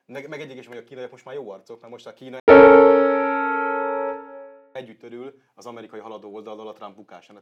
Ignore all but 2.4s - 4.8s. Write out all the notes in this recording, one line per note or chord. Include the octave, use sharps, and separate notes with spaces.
C#4 A4 A#4